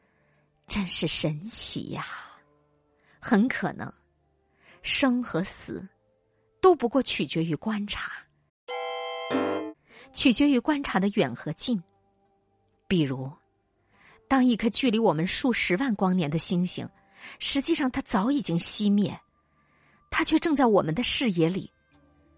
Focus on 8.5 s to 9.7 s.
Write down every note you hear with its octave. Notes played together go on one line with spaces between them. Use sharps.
B4 E5 G5 G#5 C6
G2 G3 C4 C#4 D#4 A4